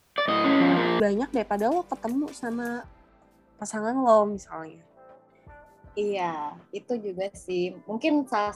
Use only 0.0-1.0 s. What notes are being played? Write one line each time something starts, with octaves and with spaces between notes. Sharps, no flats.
D5
A2 D#5
C#4
F3
A#3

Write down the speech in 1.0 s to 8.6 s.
banyak daripada lo ketemu sama pasangan lo misalnya. Iya, itu juga sih mungkin salah